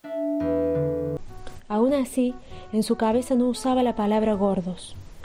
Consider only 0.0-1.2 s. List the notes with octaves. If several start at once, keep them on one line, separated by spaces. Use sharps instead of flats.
D4 E5
E2
D3